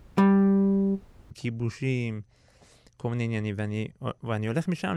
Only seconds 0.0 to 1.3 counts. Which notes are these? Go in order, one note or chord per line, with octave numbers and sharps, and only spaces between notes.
G3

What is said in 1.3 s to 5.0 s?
כיבושים, כל מיני עניינים, ואני, ואני הולך משם